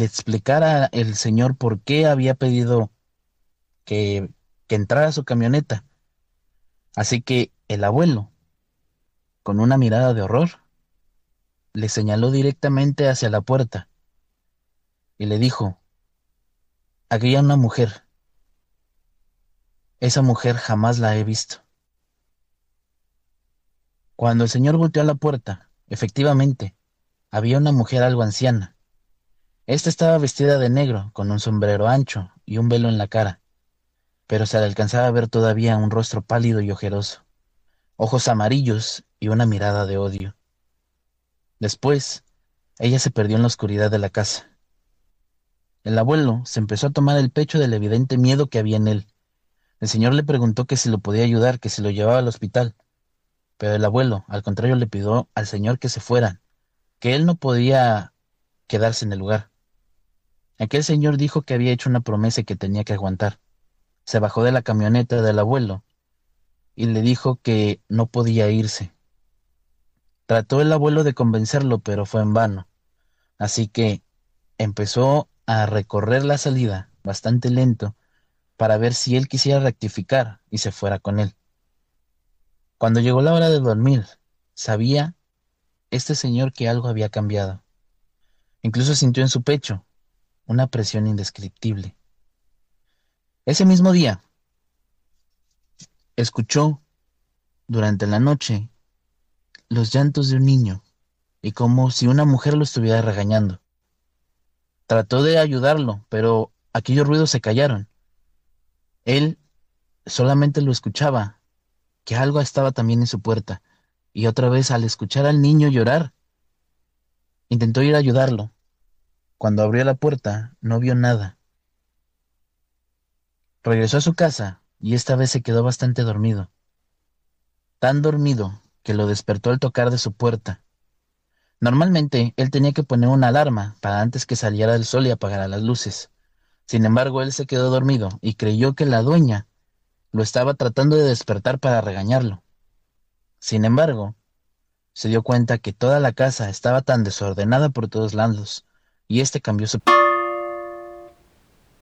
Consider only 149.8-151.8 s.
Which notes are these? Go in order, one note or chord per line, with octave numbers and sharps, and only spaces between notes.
F4 D5 C#6 D#6